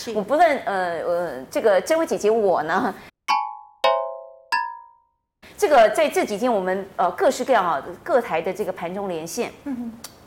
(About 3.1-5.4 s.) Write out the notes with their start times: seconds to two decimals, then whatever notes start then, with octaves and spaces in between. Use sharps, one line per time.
3.28 G#5 A5 B5 C#6 C#7
3.84 C5 C#5 E5 G#5 A#5 C6
4.52 A#5 B5 G#6 A6